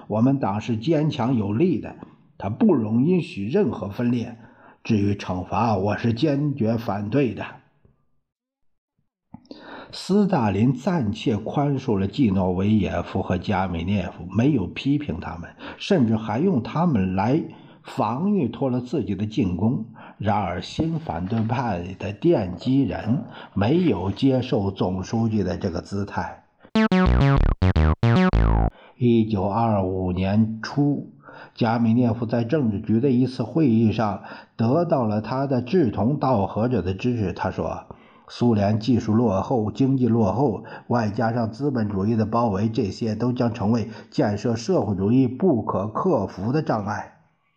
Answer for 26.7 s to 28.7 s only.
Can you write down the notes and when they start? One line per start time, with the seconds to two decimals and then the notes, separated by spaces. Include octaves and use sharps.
26.75 A3
26.92 F#3
27.06 B1
27.21 C#3
27.37 D1
27.62 F#2
27.76 D#2
28.03 A#2
28.16 F#3
28.33 A1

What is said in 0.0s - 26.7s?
我们党是坚强有力的。”他不容允许任何分裂。至于惩罚，我是坚决反对的。斯大林暂且宽恕了季诺维也夫和加米涅夫，没有批评他们，甚至还用他们来防御托了自己的进攻。然而，新反对派的奠基人没有接受总书记的这个姿态。